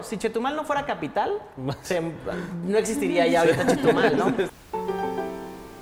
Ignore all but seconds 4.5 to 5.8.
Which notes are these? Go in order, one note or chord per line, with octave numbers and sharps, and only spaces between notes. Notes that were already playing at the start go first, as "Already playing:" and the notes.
F#3 A4 A5
F#3 G4 G5
G5
C4 A4 A5
E4 G4 G5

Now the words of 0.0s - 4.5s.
Si Chetumal no fuera capital, no existiría ya ahorita Chetumal, ¿no?